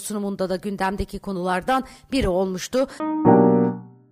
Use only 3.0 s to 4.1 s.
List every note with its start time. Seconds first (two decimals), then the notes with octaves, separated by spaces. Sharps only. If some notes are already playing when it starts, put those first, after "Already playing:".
Already playing: D#4
3.25 B2 F#3 A#3 D4 G4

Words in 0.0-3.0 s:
sunumunda da gündemdeki konulardan biri olmuştu.